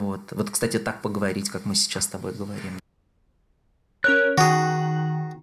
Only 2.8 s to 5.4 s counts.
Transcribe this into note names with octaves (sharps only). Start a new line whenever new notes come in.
C#4 A#4 C#5 F#6
D#3 F#4 G#4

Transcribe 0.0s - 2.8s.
Вот. Вот, кстати, так поговорить, как мы сейчас с тобой говорим.